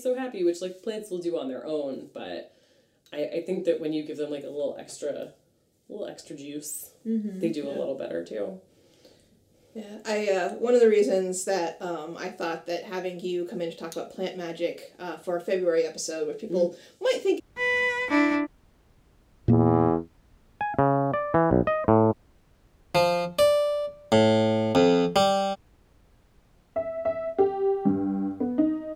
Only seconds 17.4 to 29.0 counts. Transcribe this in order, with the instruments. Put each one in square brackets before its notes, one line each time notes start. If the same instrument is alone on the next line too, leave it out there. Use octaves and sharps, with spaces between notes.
[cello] B4
D4 E4
[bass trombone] E2 [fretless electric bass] A#2 A#3
[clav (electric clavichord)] G#5
C#3
D5
E3
B1
D#5
A2
[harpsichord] F3
D5
A2
F2
G3
[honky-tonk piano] E5
E5
G4
G2
B3
D#4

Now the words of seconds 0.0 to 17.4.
so happy which like plants will do on their own but i, I think that when you give them like a little extra a little extra juice. They do a little better too. Yeah, I uh, one of the reasons that um, I thought that having you come in to talk about plant magic uh, for a February episode, which people might think